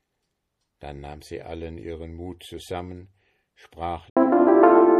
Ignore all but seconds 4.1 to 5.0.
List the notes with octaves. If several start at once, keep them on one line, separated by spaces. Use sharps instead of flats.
C4 E4
D4 F4
E4 G4
F4 A4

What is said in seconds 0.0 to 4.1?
Dann nahm sie allen ihren Mut zusammen, sprach